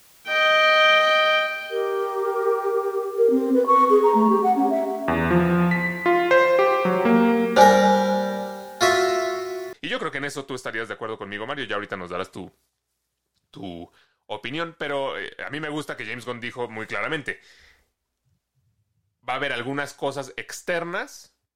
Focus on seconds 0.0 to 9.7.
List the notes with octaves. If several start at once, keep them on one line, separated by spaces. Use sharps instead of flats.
D#5 G5
G4 A#4
A#4
C4
B4
C#6
G#4
A#5
A3
G4
F#5
C#4
E5
E2
F3
B6
F4
C5
G4
F#3
A#3
G3 A#4 C5 G#5
F4 F#4 E5